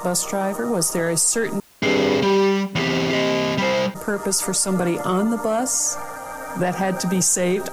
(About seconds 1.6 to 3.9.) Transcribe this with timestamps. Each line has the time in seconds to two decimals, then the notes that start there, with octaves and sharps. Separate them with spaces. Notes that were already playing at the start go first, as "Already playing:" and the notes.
1.83 G2 C4 G#4
2.23 G3 G4
2.75 E2 C3 G4
3.10 G4 D#5
3.58 G3 C5